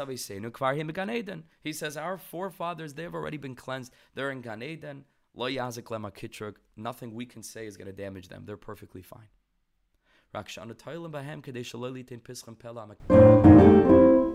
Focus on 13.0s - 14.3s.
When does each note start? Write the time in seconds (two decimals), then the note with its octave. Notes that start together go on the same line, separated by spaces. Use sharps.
13.10 A2 D4 C5
13.44 G2 A#2 D#3 G#3 D4 D#4
13.58 A3 G4 A4
13.85 C4 E4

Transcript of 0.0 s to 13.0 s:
He says, Our forefathers, they have already been cleansed. They're in Gan Eden. Nothing we can say is going to damage them. They're perfectly fine.